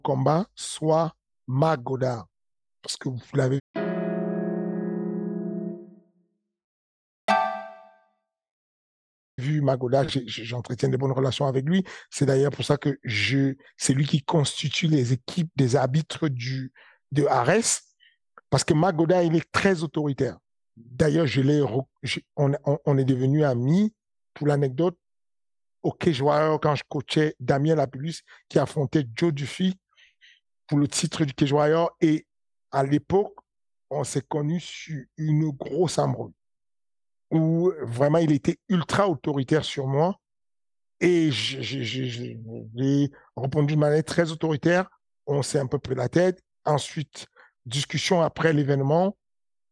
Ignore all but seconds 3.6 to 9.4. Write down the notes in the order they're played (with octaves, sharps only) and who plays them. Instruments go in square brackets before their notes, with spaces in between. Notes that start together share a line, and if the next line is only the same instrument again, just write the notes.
[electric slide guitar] F3 F#3 G#3 E4
[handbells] E5 F#5 G5 A5 D6 G6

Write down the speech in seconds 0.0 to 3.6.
combat soit Magodard. Parce que vous l'avez